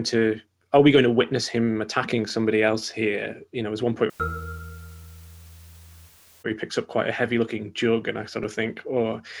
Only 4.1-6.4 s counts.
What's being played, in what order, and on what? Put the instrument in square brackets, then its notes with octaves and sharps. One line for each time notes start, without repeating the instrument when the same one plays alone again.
[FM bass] E2 [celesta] A#4 E6 F6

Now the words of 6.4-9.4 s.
where he picks up quite a heavy looking jug and i sort of think or